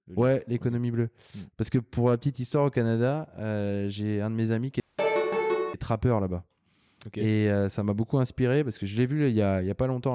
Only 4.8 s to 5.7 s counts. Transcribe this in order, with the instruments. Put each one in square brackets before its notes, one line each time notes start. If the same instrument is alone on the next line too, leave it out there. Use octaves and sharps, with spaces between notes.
[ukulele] A4 D5
F#4
A4
F#4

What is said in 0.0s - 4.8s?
le Ouais, l'économie bleue. Mm. Parce que pour la petite histoire au Canada, euh, j'ai un de mes amis qui